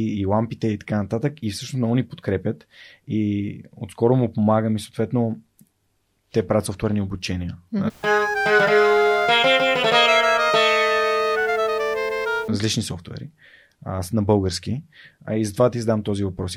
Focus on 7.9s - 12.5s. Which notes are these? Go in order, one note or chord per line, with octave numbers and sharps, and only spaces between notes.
G#3 G#5
G#5
G5
G#3
F#5
G3
G#3 F5
A#3
C4
C4
B3
A3
A#3 D#5
E5
E5
D#5
A3
F#5
F5
E5
D#5
D5
C5
C5
A#4